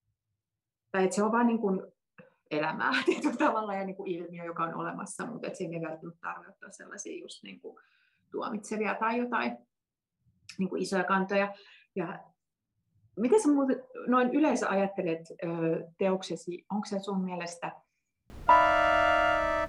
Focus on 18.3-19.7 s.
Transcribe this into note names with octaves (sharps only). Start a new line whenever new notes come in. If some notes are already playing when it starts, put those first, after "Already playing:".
D#4 D5 E5 F5 B5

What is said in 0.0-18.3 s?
Tai että se on vaan niin kuin elämää tietyllä tavalla ja niin kuin ilmiö, joka on olemassa, mutta että siinä ei välttämättä tarvitse sellaisia just niin kuin tuomitsevia tai jotain niin kuin isoja kantoja. Ja miten sä muuten noin yleensä ajattelet teoksesi, onko se sun mielestä,